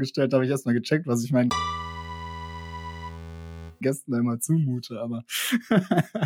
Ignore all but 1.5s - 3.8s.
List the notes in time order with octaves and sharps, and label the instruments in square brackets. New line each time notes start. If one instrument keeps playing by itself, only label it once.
[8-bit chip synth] E2 [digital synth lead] B5 [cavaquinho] D6